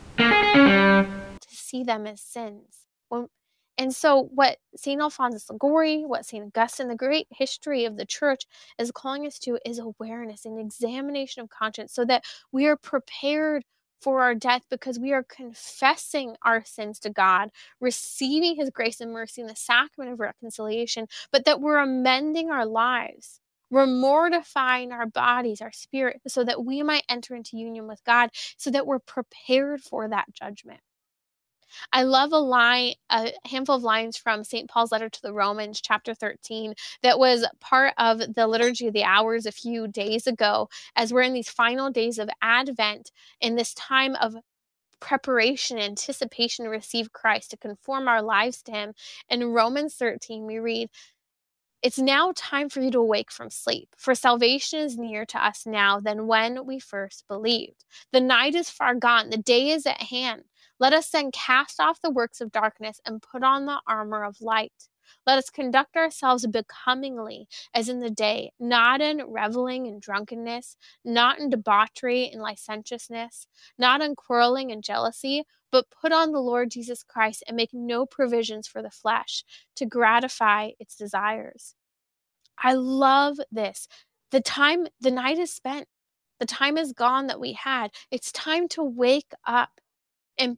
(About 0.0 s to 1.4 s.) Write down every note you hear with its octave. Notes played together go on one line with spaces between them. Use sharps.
A#3
G#4
G#4
C#4
G3